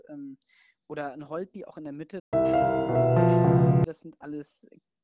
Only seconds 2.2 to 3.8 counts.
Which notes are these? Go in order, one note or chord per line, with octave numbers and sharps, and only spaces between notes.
C2 E5
F5
C2
B2
E5
F3
C#2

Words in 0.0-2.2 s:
Ähm, oder ein Holtby auch in der Mitte.